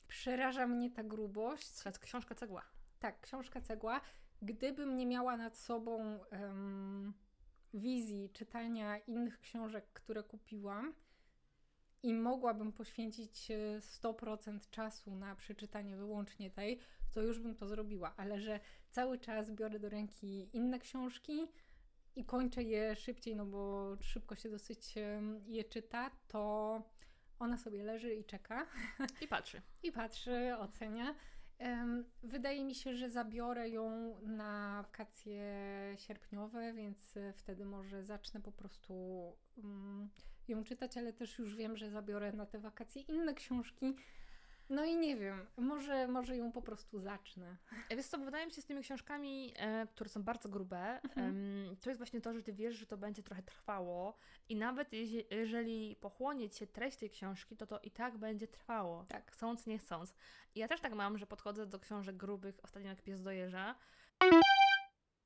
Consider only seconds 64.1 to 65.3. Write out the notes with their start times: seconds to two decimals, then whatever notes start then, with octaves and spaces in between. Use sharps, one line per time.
64.21 F#4
64.31 E4
64.42 G5